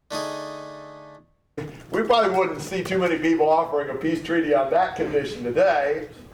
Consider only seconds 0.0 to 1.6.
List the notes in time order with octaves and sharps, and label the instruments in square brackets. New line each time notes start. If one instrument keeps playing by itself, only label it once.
[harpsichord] D3 A3 D#4 G#4